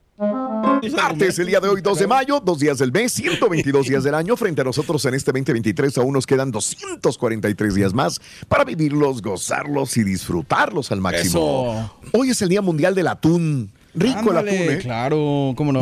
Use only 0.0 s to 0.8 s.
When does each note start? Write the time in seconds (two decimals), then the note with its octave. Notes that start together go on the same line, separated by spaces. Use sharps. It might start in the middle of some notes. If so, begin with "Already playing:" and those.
0.21 G#3
0.33 C4
0.48 A3
0.63 C#4 C5